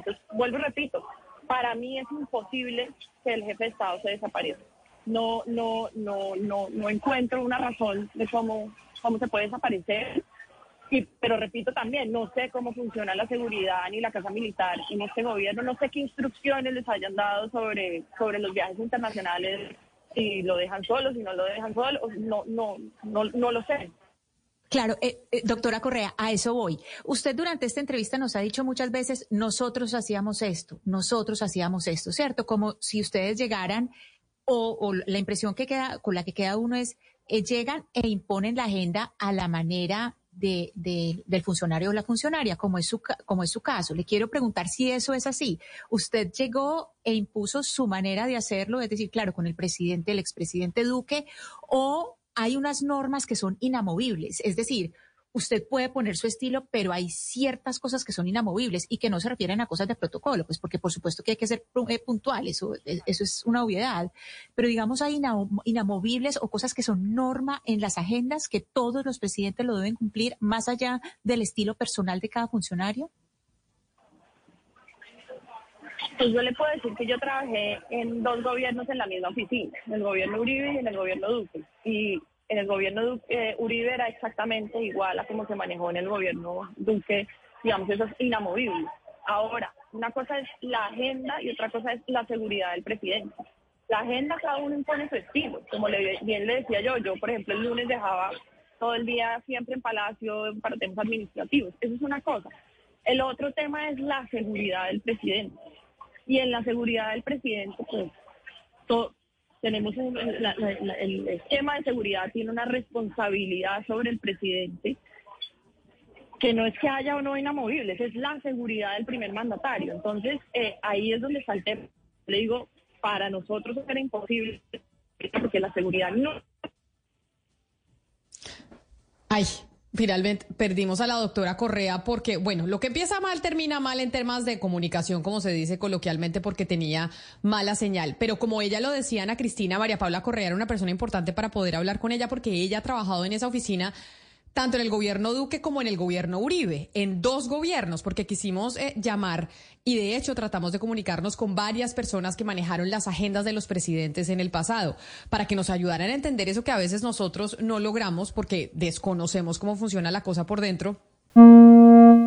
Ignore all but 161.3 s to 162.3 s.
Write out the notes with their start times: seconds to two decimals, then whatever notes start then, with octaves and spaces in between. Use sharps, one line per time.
161.36 A#3